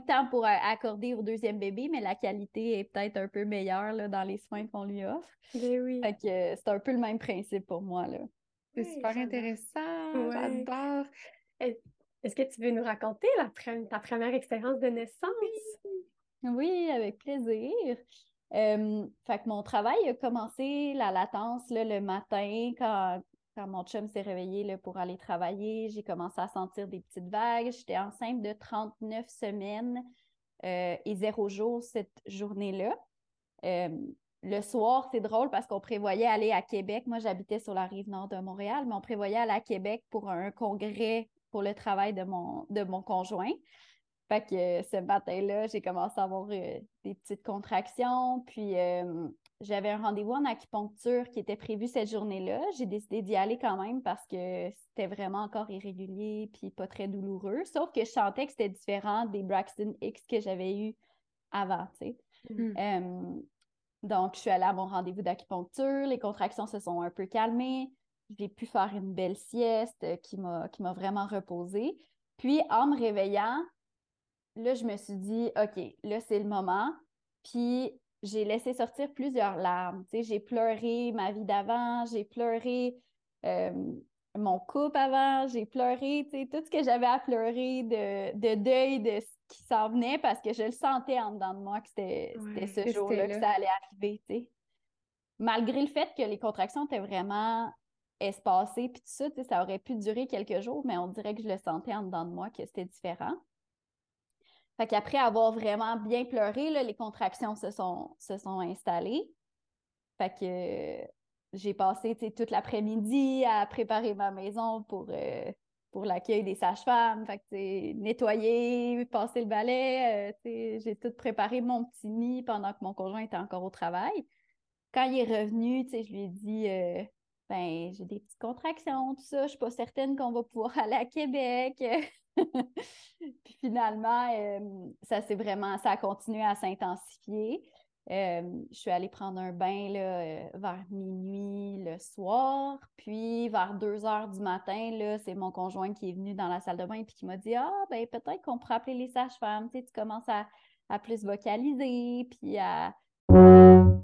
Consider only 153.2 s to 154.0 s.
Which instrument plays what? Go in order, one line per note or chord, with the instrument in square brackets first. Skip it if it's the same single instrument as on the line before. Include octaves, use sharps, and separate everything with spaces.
[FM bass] F#2 [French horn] F#3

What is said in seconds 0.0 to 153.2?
temps pour accorder au deuxième bébé, mais la qualité est peut-être un peu meilleure là, dans les soins qu'on lui offre. Ben oui. Fait que c'est un peu le même principe pour moi. Là. C'est super intéressant, j'adore. Est-ce que tu veux nous raconter la ta première expérience de naissance? Oui, avec plaisir. Euh, fait que mon travail a commencé, la latence, là, le matin, quand, quand mon chum s'est réveillé là, pour aller travailler. J'ai commencé à sentir des petites vagues. J'étais enceinte de 39 semaines euh, et zéro jour cette journée-là. Euh, le soir, c'est drôle parce qu'on prévoyait aller à Québec. Moi, j'habitais sur la rive nord de Montréal, mais on prévoyait aller à Québec pour un congrès pour le travail de mon, conjoint. Fait que euh, ce matin-là, j'ai commencé à avoir des petites contractions. Puis j'avais un rendez-vous en acupuncture qui était prévu cette journée-là. J'ai décidé d'y aller quand même parce que c'était vraiment encore irrégulier puis pas très douloureux. Sauf que je sentais que c'était différent des Braxton X que j'avais eu avant, tu sais. Mm. donc, je suis allée à mon rendez-vous d'acupuncture. Les contractions se sont un peu calmées. J'ai pu faire une belle sieste qui m'a vraiment reposée. Puis, en me réveillant, là, je me suis dit, OK, là, c'est le moment. Puis, j'ai laissé sortir plusieurs larmes. Tu sais, j'ai pleuré ma vie d'avant, j'ai pleuré euh, mon couple avant, j'ai pleuré, tu sais, tout ce que j'avais à pleurer de, de, deuil de ce qui s'en venait parce que je le sentais en dedans de moi que c'était ce jour-là que ça allait arriver, tu sais. Malgré le fait que les contractions étaient vraiment espacées, puis tout ça, ça aurait pu durer quelques jours, mais on dirait que je le sentais en dedans de moi que c'était différent. Fait qu'après avoir vraiment bien pleuré, les contractions se sont, installées. Fait que j'ai passé toute l'après-midi à préparer ma maison pour, euh, l'accueil des sages-femmes. Fait que nettoyer, passer le balai. Euh, j'ai tout préparé mon petit nid pendant que mon conjoint était encore au travail. Quand il est revenu, je lui ai dit euh, ben, j'ai des petites contractions, tout ça. Je suis pas certaine qu'on va pouvoir aller à Québec. puis finalement, euh, ça s'est vraiment, ça a continué à s'intensifier. Euh, je suis allée prendre un bain là, euh, vers minuit le soir, puis vers 2 heures du matin, c'est mon conjoint qui est venu dans la salle de bain et qui m'a dit Ah, ben peut-être qu'on pourrait appeler les sages-femmes, tu, sais, tu commences à, à, plus vocaliser, puis à,